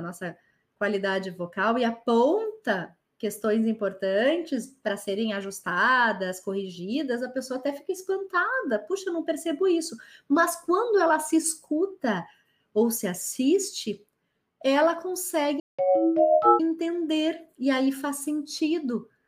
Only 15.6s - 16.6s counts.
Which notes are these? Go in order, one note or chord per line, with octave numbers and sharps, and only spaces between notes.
C#5 F#5
E4
D#5 F5
F4 A#4 G#5 E6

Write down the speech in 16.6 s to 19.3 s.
entender e aí faz sentido